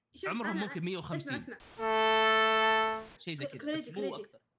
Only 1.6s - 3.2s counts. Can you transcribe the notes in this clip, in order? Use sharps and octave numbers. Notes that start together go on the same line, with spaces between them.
A3 A4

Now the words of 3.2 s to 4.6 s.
شيء زي كذا بس كوريجي مو كوريجي. أكثر